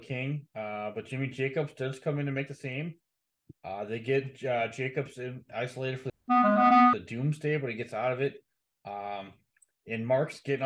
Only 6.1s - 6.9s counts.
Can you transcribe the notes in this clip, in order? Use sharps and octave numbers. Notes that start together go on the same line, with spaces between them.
B3
G#3
B3
B3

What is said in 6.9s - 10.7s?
the Doomsday, but he gets out of it. Um and Mark's getting